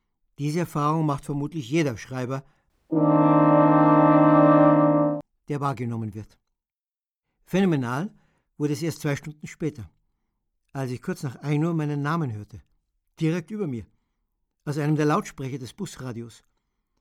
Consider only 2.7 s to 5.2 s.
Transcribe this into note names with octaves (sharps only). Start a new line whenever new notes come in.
D#3 A#3 C4 D4